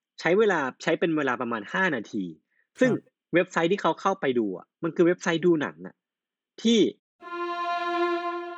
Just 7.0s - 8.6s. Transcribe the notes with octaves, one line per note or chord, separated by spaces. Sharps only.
F4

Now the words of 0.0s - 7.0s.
ใช้เวลาใช้เป็นเวลาประมาณห้านาทีซึ่งเว็บไซต์ที่เขาเข้าไปดูอะมันคือเว็บไซต์ดูหนังอะที่